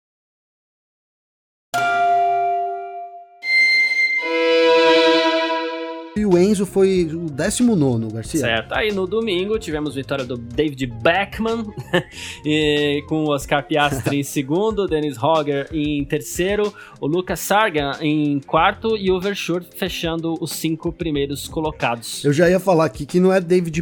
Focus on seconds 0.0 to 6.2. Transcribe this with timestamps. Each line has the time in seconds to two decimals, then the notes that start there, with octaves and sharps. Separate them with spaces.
1.74 G4 F5
3.45 C7
4.23 E4 B4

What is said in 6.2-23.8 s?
e o Enzo foi o 19, Garcia. Certo. Aí no domingo tivemos vitória do David Beckman, e, com o Oscar Piastri em segundo, Dennis Hogger em terceiro, o Lucas Sargan em quarto e o Verschur fechando os cinco primeiros colocados. Eu já ia falar aqui que não é David